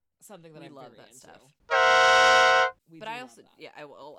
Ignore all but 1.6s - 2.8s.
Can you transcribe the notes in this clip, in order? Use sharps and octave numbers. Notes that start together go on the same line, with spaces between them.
A#4 C5 E5 F#5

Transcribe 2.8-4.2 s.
We but I also, yeah, I will.